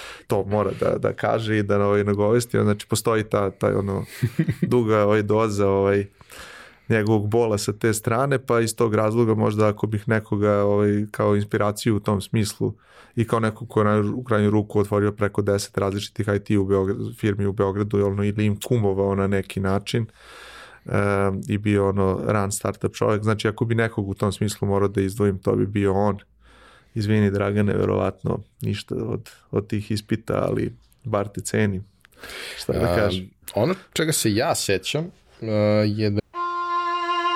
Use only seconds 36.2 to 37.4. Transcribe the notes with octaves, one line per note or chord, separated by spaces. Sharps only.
F4